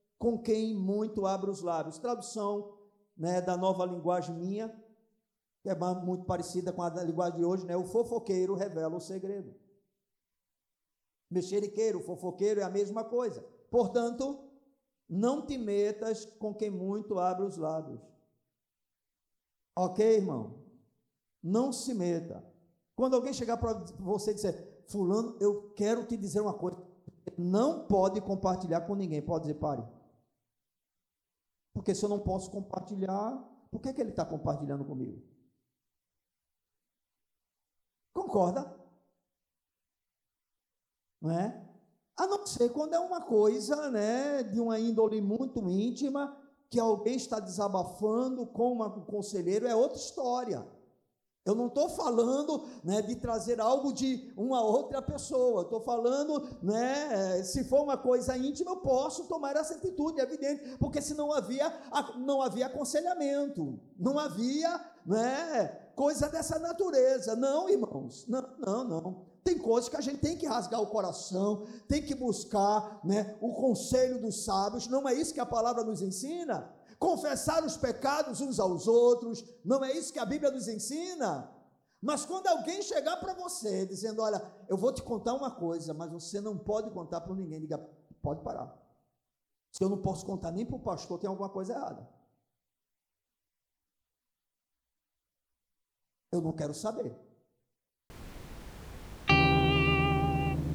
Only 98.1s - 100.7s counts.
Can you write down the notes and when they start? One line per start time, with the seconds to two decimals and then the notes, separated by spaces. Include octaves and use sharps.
99.29 D#2 C#3 E3 G4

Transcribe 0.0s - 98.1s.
com quem muito abre os lábios. Tradução né, da nova linguagem minha, que é muito parecida com a da linguagem de hoje, né? O fofoqueiro revela o segredo. Mexeriqueiro, fofoqueiro é a mesma coisa. Portanto, não te metas com quem muito abre os lábios. Ok, irmão? Não se meta. Quando alguém chegar para você e dizer, Fulano, eu quero te dizer uma coisa, não pode compartilhar com ninguém. Pode dizer, pare. Porque se eu não posso compartilhar, por que, que ele está compartilhando comigo? Concorda? Não é? A não ser quando é uma coisa né, de uma índole muito íntima, que alguém está desabafando com uma, um conselheiro, é outra história. Eu não estou falando né, de trazer algo de uma outra pessoa. Estou falando, né, se for uma coisa íntima, eu posso tomar essa atitude, é evidente, porque se não havia, não havia aconselhamento, não havia né, coisa dessa natureza. Não, irmãos, não, não, não. Tem coisas que a gente tem que rasgar o coração, tem que buscar né, o conselho dos sábios. Não é isso que a palavra nos ensina? Confessar os pecados uns aos outros, não é isso que a Bíblia nos ensina? Mas quando alguém chegar para você dizendo: Olha, eu vou te contar uma coisa, mas você não pode contar para ninguém, diga: Pode parar. Se eu não posso contar nem para o pastor, tem alguma coisa errada. Eu não quero saber.